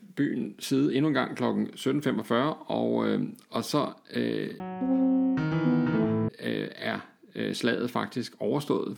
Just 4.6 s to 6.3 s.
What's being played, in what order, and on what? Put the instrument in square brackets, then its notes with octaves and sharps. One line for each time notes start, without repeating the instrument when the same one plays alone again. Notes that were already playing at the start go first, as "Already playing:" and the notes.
Already playing: [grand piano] F#3
[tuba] C4
[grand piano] D#3
E3
[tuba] B3
[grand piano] D#3
[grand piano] E3 [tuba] A3
[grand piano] A2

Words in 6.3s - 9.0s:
øh, er øh, slaget faktisk overstået,